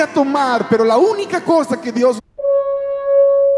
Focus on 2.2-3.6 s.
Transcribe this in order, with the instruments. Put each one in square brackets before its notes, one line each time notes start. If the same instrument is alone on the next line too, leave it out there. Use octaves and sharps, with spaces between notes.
[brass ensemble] C#5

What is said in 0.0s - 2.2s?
a tomar, pero la única cosa que Dios